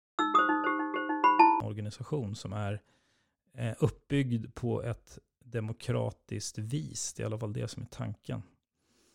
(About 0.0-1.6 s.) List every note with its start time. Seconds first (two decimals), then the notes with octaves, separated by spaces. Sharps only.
0.19 D#4 E6
0.34 G4 C5 D#6
0.49 D#4
0.64 G4 C5
0.79 D#4
0.94 G4 C5
1.09 D#4
1.24 G4 C5 B5
1.39 E4 A5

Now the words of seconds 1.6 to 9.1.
organisation som är eh, uppbyggd på ett demokratiskt vis. Det är i alla fall det som är tanken.